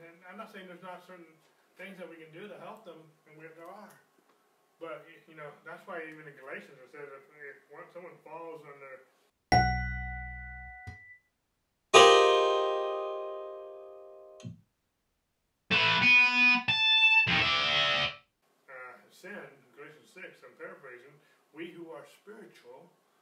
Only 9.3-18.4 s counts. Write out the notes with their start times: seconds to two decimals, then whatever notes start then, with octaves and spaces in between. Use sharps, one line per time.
9.52 B1 F#5 B6
11.94 D#4 F4 G4 G#4 A#4 C5
15.71 A3 B4
16.02 B3
16.69 A5
17.27 F2 D#3
17.42 D5 E5